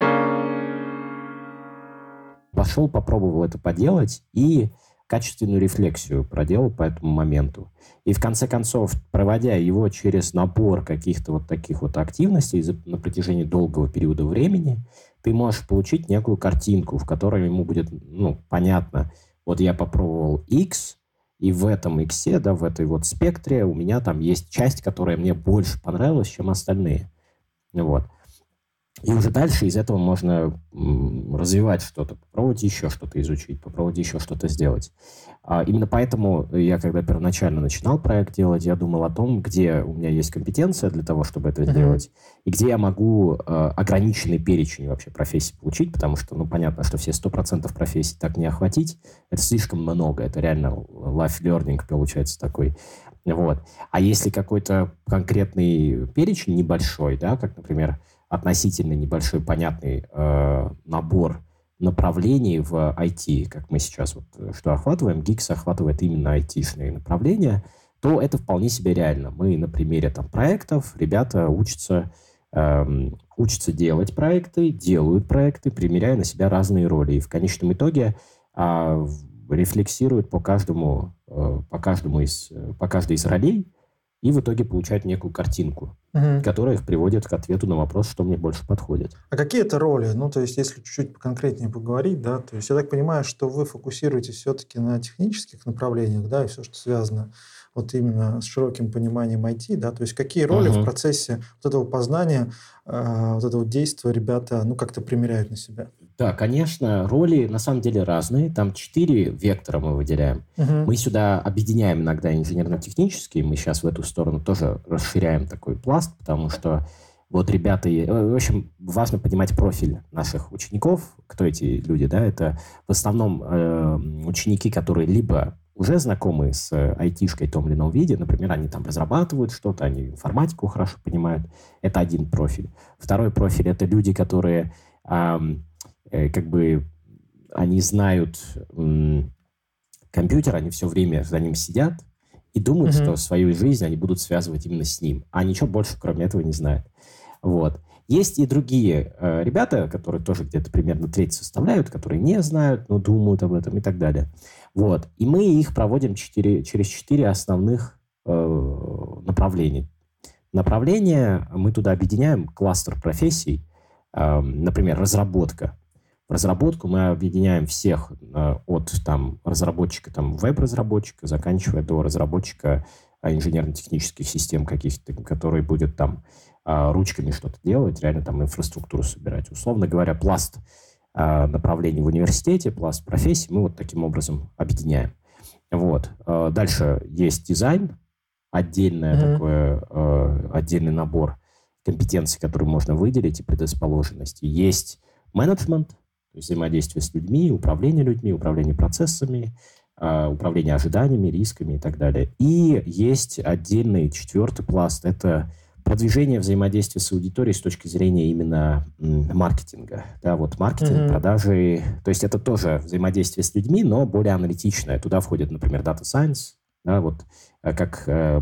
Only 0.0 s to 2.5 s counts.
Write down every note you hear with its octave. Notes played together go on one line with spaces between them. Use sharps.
C#3 A#3 C#4 D4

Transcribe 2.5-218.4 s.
пошел, попробовал это поделать и качественную рефлексию проделал по этому моменту. И в конце концов, проводя его через набор каких-то вот таких вот активностей на протяжении долгого периода времени, ты можешь получить некую картинку, в которой ему будет ну, понятно, вот я попробовал X, и в этом иксе, да, в этой вот спектре у меня там есть часть, которая мне больше понравилась, чем остальные. Вот. И уже дальше из этого можно развивать что-то, попробовать еще что-то изучить, попробовать еще что-то сделать. А именно поэтому я, когда первоначально начинал проект делать, я думал о том, где у меня есть компетенция для того, чтобы это uh-huh. сделать, и где я могу э, ограниченный перечень вообще профессий получить, потому что, ну, понятно, что все 100% профессий так не охватить, это слишком много, это реально life learning получается такой. Вот. А если какой-то конкретный перечень небольшой, да, как, например, относительно небольшой понятный э, набор направлений в IT, как мы сейчас вот э, что охватываем, Geeks охватывает именно IT-шные направления, то это вполне себе реально. Мы на примере там проектов, ребята учатся, эм, учатся делать проекты, делают проекты, примеряя на себя разные роли. И в конечном итоге э, рефлексируют по каждому, э, по каждому из, э, по каждой из ролей, и в итоге получают некую картинку, угу. которая их приводит к ответу на вопрос, что мне больше подходит. А какие это роли? Ну, то есть, если чуть-чуть конкретнее поговорить, да, то есть я так понимаю, что вы фокусируетесь все-таки на технических направлениях, да, и все, что связано вот именно с широким пониманием IT, да, то есть какие роли uh-huh. в процессе вот этого познания, э, вот этого действия ребята, ну, как-то примеряют на себя? Да, конечно, роли на самом деле разные. Там четыре вектора мы выделяем. Uh-huh. Мы сюда объединяем иногда инженерно-технические, мы сейчас в эту сторону тоже расширяем такой пласт, потому что вот ребята, в общем, важно понимать профиль наших учеников, кто эти люди, да, это в основном э, ученики, которые либо уже знакомы с э, айтишкой в том или ином виде, например, они там разрабатывают что-то, они информатику хорошо понимают, это один профиль. Второй профиль– это люди, которые э, э, как бы, они знают э, компьютер, они все время за ним сидят и думают, mm-hmm. что свою жизнь они будут связывать именно с ним, а ничего больше кроме этого не знают. Вот. Есть и другие э, ребята, которые тоже где-то примерно треть составляют, которые не знают, но думают об этом и так далее. Вот. И мы их проводим 4, через четыре основных э, направлений. Направления мы туда объединяем кластер профессий, э, например, разработка. В разработку мы объединяем всех э, от там, разработчика, там, веб-разработчика, заканчивая до разработчика э, инженерно-технических систем каких-то, который будет там а, ручками что-то делать, реально там инфраструктуру собирать. Условно говоря, пласт направлений в университете, пласт профессий мы вот таким образом объединяем. Вот. А, дальше есть дизайн, отдельное mm-hmm. такое, отдельный набор компетенций, которые можно выделить, и предрасположенности. Есть менеджмент, то есть взаимодействие с людьми, управление людьми, управление процессами, управление ожиданиями, рисками и так далее. И есть отдельный четвертый пласт– это продвижение взаимодействия с аудиторией с точки зрения именно маркетинга. Да, вот маркетинг, mm-hmm. продажи. То есть это тоже взаимодействие с людьми, но более аналитичное. Туда входит, например, Data Science, да, вот э, как э,